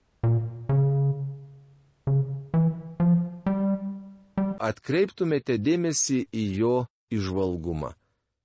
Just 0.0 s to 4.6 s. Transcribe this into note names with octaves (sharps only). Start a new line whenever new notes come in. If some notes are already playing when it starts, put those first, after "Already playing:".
A#2
C#3
C#3
E3
F3
G3
G3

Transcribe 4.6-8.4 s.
atkreiptumėte dėmesį į jo išvalgumą.